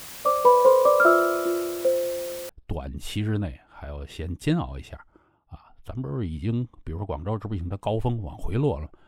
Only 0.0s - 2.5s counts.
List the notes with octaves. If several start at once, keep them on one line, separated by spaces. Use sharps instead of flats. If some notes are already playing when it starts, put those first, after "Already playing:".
C5 D5 D6
B4 B5
A4 C5 C6
D5 D6
F6
F4 E5 E6
F4
C5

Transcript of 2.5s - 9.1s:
短期之内还要先煎熬一下啊。咱们不是已经，比如说广州，这不已经它高峰往回落了，